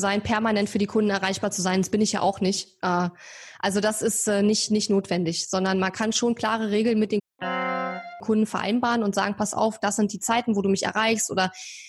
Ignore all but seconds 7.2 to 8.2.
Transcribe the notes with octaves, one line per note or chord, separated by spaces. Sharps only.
F#3 C4 F5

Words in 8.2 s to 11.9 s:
Kunden vereinbaren und sagen, pass auf, das sind die Zeiten, wo du mich erreichst oder